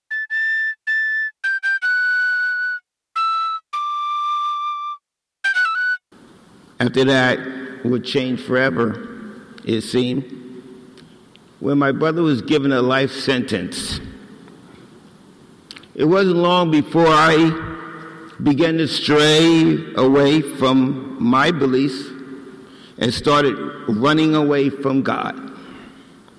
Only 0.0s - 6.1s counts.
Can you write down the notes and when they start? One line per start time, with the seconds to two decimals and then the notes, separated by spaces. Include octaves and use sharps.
0.11 A6
0.30 A6
0.87 A6
1.44 G6
1.63 G6
1.82 F#6
3.16 E6
3.73 D6
5.44 G6
5.55 F#6
5.65 E6
5.75 F#6